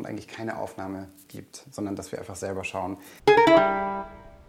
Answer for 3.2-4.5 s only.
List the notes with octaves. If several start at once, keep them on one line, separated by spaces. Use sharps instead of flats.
G#4
A#4
E4
G3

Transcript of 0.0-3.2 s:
eigentlich keine Aufnahme gibt, sondern dass wir einfach selber schauen,